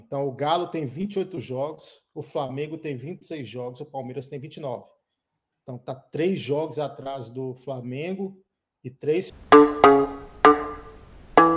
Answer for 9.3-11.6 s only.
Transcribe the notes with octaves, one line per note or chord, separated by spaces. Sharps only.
D3
C#3
D3
E3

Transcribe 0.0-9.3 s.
Então, o Galo tem 28 jogos, o Flamengo tem 26 jogos, o Palmeiras tem 29. Então, tá três jogos atrás do Flamengo e três